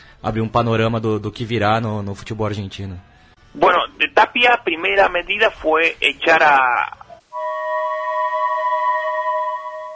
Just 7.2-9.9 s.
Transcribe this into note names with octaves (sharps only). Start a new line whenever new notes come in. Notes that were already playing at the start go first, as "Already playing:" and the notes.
D#5 B5 C#6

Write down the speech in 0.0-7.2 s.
abrir um panorama do, do que virá no, no futebol argentino? Bueno, de Tapia, primera medida fue echar a,